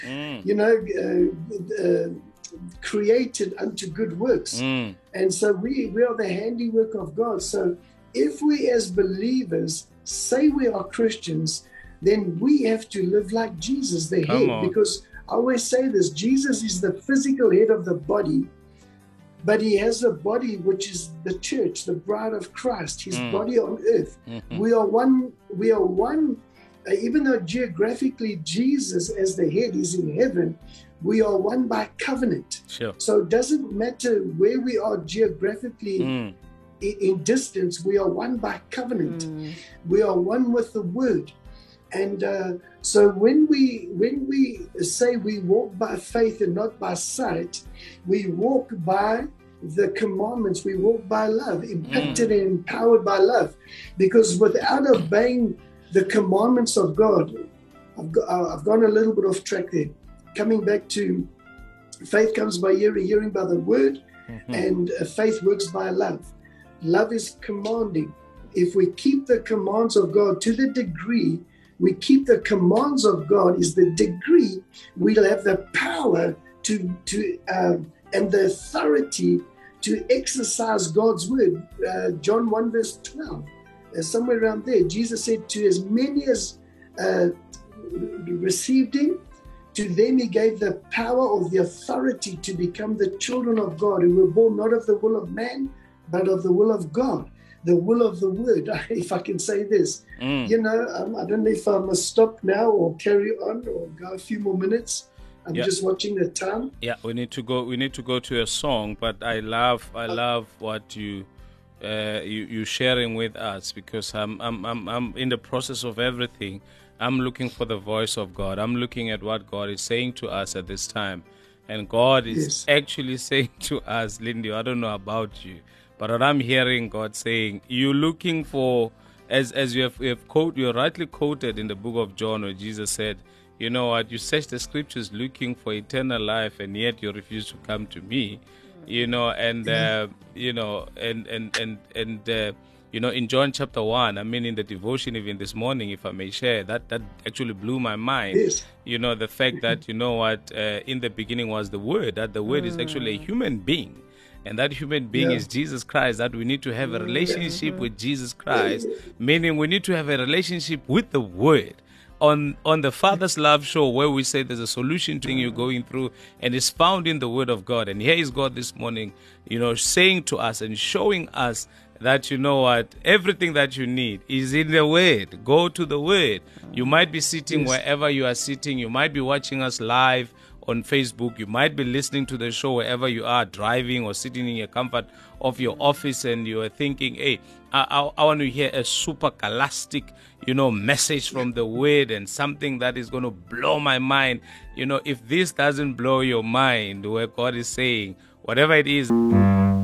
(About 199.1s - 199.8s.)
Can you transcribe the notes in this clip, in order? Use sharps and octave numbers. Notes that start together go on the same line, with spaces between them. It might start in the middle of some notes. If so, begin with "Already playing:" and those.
Already playing: A#2
G2